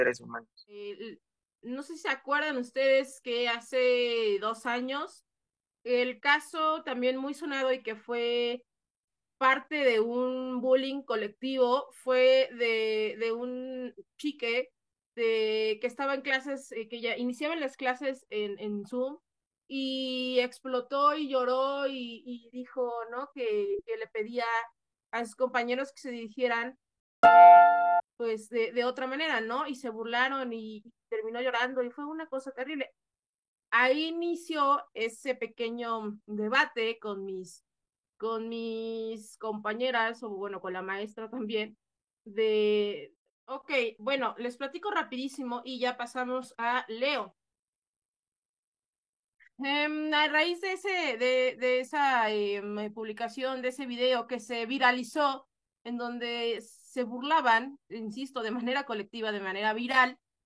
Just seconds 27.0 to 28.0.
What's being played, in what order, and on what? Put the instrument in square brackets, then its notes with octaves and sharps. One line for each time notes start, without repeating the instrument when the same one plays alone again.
[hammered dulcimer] F5 A5